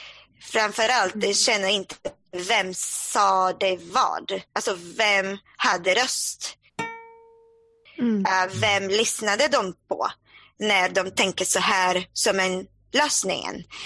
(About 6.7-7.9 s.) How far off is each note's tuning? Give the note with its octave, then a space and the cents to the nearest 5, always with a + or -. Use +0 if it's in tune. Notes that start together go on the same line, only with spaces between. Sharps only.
A#4 -35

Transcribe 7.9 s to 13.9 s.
Mm. Uh, vem lyssnade de på när de tänker så här som en lösningen.